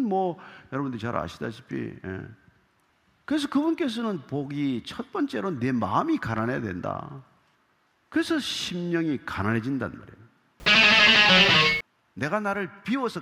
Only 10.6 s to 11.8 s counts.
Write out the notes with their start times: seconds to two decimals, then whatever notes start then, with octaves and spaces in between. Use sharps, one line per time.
10.68 G#3
10.76 A3
10.84 G#3
10.92 A3
10.99 G#3
11.07 A3
11.15 G#3
11.29 F#3
11.37 G3
11.50 E3
11.55 D#3